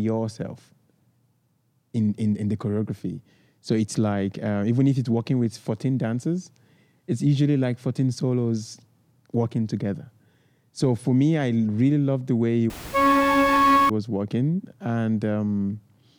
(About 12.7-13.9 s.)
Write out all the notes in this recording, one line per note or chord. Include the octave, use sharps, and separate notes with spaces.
C#4 C#5 A5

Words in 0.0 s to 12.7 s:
yourself in, in, in the choreography. So it's like, uh, even if it's working with 14 dancers, it's usually like 14 solos working together. So for me, I really loved the way he